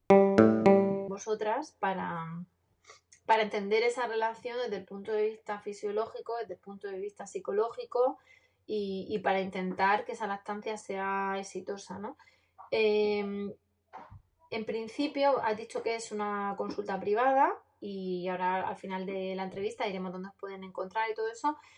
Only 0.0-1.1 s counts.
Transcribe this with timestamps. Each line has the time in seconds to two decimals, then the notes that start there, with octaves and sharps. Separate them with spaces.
0.10 G3
0.38 A2
0.66 G3